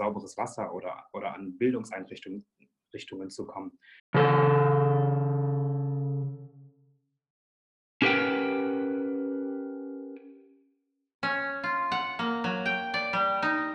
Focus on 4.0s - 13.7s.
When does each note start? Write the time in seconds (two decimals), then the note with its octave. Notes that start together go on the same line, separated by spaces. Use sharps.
4.14 C#3 A4
8.02 C#4 G4 A#4 B4 F#5 G5
11.23 C#4
11.63 F4
11.92 F#5
12.19 A#3
12.44 F#3
12.66 G5
12.94 D5
13.13 G3
13.42 D#4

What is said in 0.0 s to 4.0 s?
sauberes Wasser oder, oder an Bildungseinrichtungen Richtungen zu kommen.